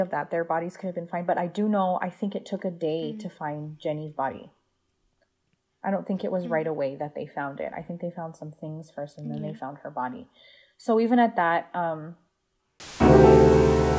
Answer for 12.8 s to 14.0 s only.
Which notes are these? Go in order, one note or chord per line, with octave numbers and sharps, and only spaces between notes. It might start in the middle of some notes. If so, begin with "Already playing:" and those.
D2 C3 D#3 F#4
G4
A4